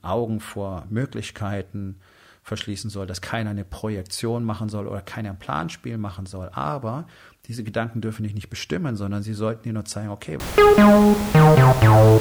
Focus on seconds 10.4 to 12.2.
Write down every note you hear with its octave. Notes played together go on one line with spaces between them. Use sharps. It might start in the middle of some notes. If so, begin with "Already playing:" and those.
G#4
G#3
D#3
C3
A2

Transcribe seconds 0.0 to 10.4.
Augen vor Möglichkeiten verschließen soll, dass keiner eine Projektion machen soll oder keiner ein Planspiel machen soll. Aber diese Gedanken dürfen dich nicht bestimmen, sondern sie sollten dir nur zeigen, okay,